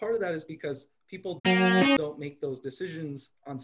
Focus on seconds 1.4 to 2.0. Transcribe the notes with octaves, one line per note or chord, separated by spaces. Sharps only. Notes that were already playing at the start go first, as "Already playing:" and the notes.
F#3 A#3
C#4 D#4